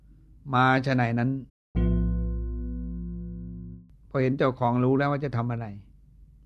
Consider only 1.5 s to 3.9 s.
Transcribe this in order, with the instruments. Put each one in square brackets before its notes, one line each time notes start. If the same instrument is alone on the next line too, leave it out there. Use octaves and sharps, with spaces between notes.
[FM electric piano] A#1 A2 F3 B3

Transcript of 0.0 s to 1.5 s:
มาชะไหนนั้น